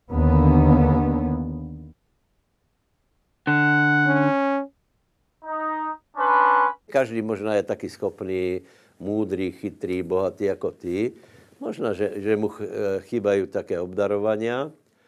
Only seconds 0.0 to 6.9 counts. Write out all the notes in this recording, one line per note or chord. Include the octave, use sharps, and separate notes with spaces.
D#2 D3 B3
D3 F#5
C#4
D#4
C#4 D4 B4 C6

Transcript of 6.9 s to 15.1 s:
každý možná je taky schopný, múdrý, chytrý, bohatý jako ty. Možná, že, že mu eh, chýbají také obdarovania.